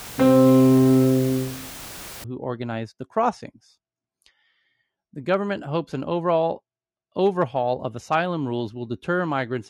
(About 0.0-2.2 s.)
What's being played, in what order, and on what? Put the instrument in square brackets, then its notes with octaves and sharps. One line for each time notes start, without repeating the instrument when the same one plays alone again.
[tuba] C3 [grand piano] C4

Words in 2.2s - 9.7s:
who organize the crossings. The government hopes an overall overhaul of asylum rules will deter migrants